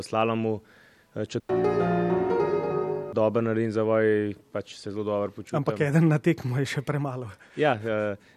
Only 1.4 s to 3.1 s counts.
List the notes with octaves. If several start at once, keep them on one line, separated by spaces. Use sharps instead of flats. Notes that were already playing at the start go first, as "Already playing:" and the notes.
A#1 F#4
G#4
F3 F4
F#2 F#4
A#4
G#1 G#4
G#4
G#1 F#4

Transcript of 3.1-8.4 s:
dobro naredim zavoj, pač se zelo dobro počutim. Ampak eden na tekmo je še premalo. Ja, eh,